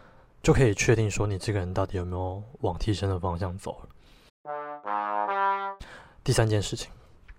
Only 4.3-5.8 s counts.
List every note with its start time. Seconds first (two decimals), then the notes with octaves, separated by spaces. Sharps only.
4.46 D3
4.84 G#2
5.27 G3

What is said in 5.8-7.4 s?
第三件事情，